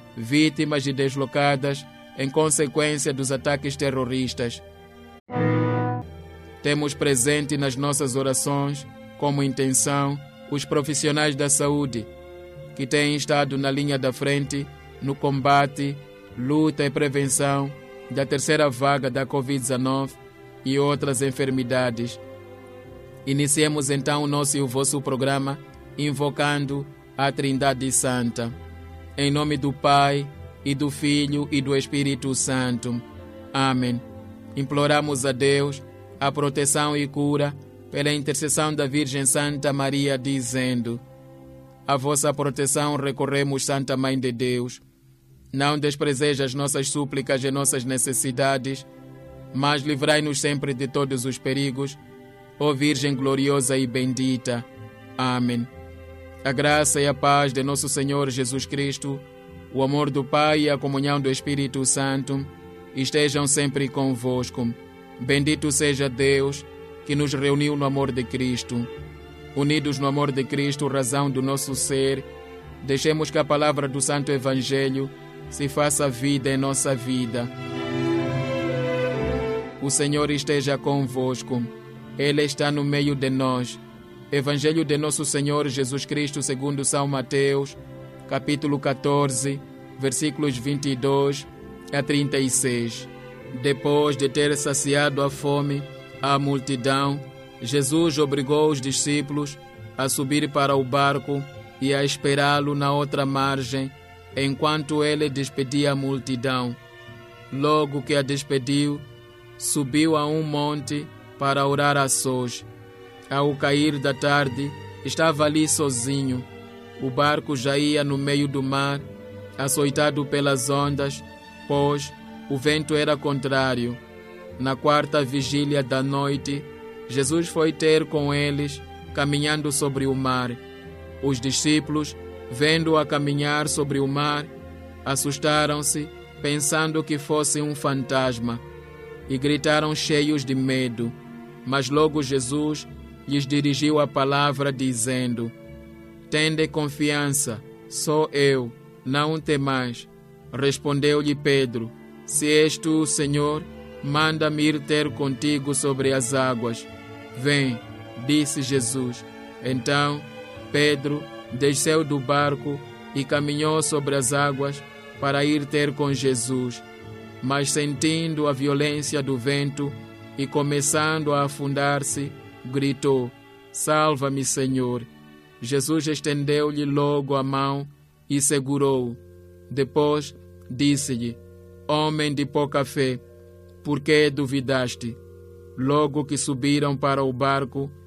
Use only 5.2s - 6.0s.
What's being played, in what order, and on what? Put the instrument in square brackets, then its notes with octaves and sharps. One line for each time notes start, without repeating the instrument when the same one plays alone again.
[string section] A#2 D#3 E3 [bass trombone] B3